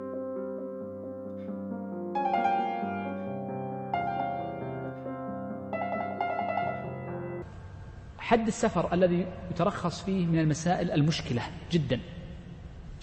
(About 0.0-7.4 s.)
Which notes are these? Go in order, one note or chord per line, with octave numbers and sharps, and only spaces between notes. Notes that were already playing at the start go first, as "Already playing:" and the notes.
Already playing: G2 G3 C4
C4
G3
C4
G2
C4
G2
G2
A#3
F3
C#4 G#5
G5
A#3 F5
G5
A#3
G2
C#4
C3
C3
C#4
E2 F5
G5
C#4 F5
E2
C3
C4
C4
G2
G2
G2 E5
F5
G2 E5
F5
E5
G3 F5
E5
G2 F5
E5
F5
F1
E5
F1
F2